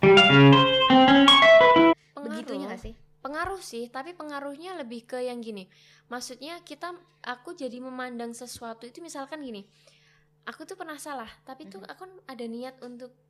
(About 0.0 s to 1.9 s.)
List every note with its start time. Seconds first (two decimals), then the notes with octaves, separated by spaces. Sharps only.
0.03 G3
0.17 F5
0.29 C#3
0.53 C5
0.90 C4
1.08 C#4
1.28 C#6
1.42 E5
1.61 B4
1.76 E4